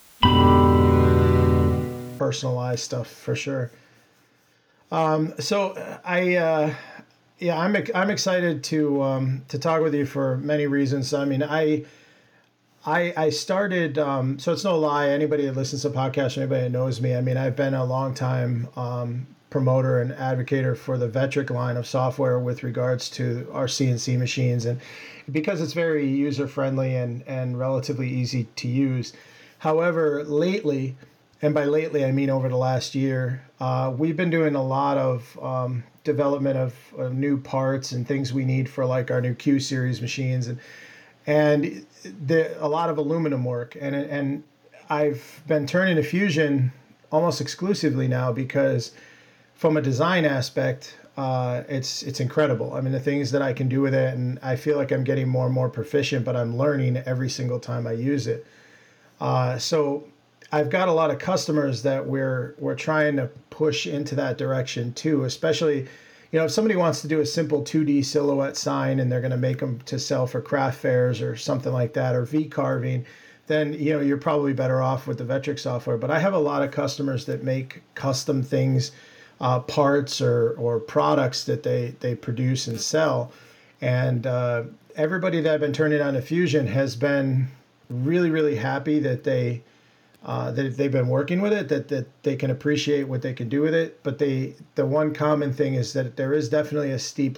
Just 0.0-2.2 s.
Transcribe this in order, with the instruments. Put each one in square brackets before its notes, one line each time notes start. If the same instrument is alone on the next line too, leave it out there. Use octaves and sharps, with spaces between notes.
[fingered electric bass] F2 G#2 B3 [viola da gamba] B2 [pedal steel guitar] D3 G4 B5